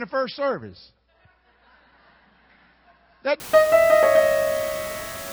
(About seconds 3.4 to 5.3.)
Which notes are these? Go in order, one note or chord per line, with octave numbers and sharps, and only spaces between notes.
D#5
E5
D#5
C#5
D#5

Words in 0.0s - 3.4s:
the first service. That